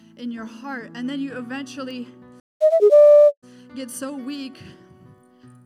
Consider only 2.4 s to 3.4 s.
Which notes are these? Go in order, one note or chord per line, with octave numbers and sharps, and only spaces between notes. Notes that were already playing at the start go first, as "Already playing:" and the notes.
D#5
E5
G#4
D5